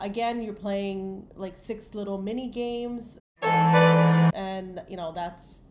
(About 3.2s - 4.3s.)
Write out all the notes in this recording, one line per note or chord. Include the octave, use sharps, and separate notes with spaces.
G#2 E3 A4 C#5
B4 D5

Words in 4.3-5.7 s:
and you know that's